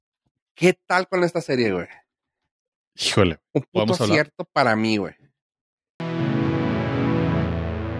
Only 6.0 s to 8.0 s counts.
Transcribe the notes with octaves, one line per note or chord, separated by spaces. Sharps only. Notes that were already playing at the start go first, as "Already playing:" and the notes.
Already playing: B2 E3
A2 C#3
F#2 B2
E2 A2
E2
E2
F#2
E2 A2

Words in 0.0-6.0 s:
¿Qué tal con esta serie, güey? Híjole, Un puto Podemos acierto para mí, güey.